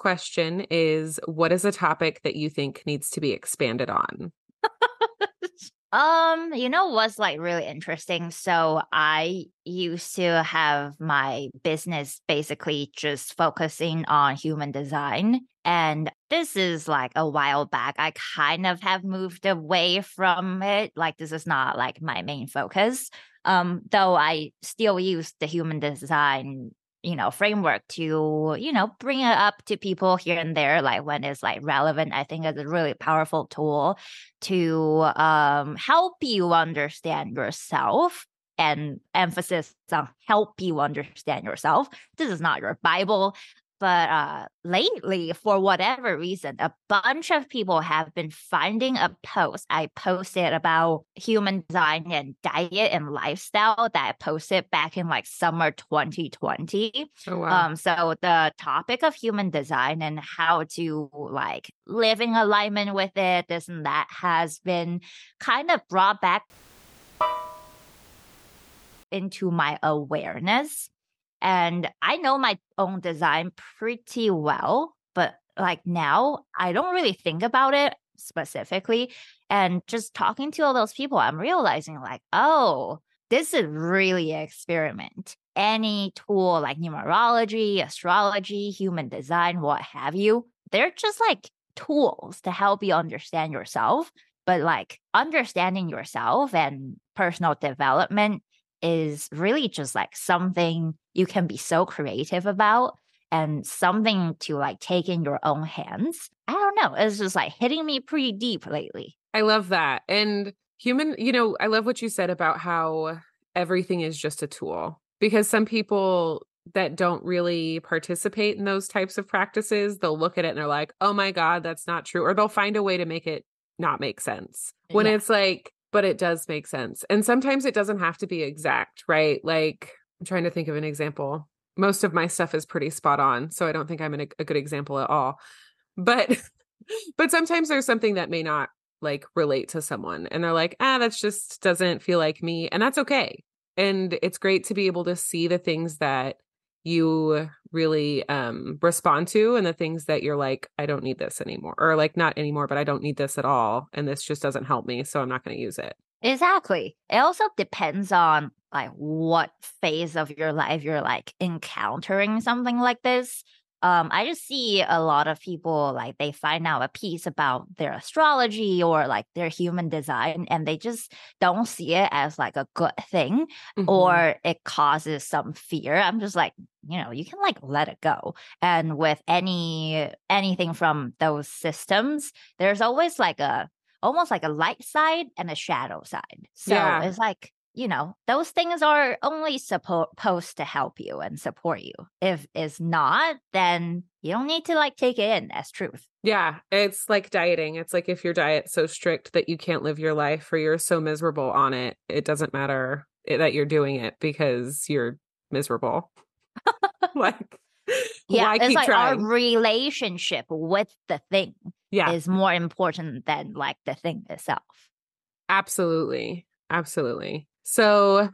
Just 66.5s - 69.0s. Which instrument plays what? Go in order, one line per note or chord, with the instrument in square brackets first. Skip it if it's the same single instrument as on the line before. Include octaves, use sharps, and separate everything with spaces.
[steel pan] D#5 B5 D6 E6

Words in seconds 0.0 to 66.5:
question is What is a topic that you think needs to be expanded on? Um, you know what's like really interesting? So I used to have my business basically just focusing on human design. And this is like a while back. I kind of have moved away from it. Like this is not like my main focus. Um, though I still use the human design you know framework to you know bring it up to people here and there like when it's like relevant i think it's a really powerful tool to um help you understand yourself and emphasis on help you understand yourself. This is not your bible but uh, lately, for whatever reason, a bunch of people have been finding a post I posted about human design and diet and lifestyle that I posted back in like summer 2020. Oh, wow. Um, so the topic of human design and how to like live in alignment with it, this and that has been kind of brought back